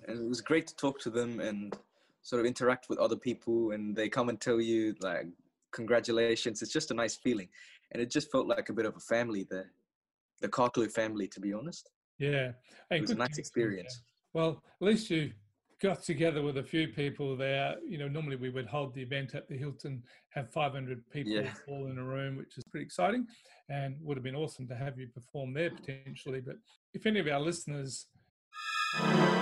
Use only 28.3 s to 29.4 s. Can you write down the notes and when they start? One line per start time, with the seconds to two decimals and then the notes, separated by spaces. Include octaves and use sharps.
28.51 D#6 E6 G#6 A6 D#7
28.92 D#3 F3 F#3 A3 B5 G6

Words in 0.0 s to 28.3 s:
and it was great to talk to them and sort of interact with other people. And they come and tell you like, "Congratulations!" It's just a nice feeling, and it just felt like a bit of a family there, the Carclew family, to be honest. Yeah. It was a nice experience. there. Well, at least you got together with a few people there. You know, normally we would hold the event at the Hilton, have 500 people Yeah. all in a room, which is pretty exciting and would have been awesome to have you perform there potentially. But if any of our listeners